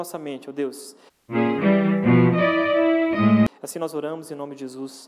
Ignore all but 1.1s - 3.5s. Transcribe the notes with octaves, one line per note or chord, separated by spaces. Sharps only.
A#2 C#4 G#4
E3 G3
B2 F3
E4 D5 D#5
E4
A2 G#3 D#5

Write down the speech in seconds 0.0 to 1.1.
nossa mente, ó Deus.